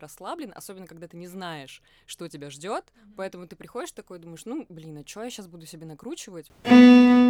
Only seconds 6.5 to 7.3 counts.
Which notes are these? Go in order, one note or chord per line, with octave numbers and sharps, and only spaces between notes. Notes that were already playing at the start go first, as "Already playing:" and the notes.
B3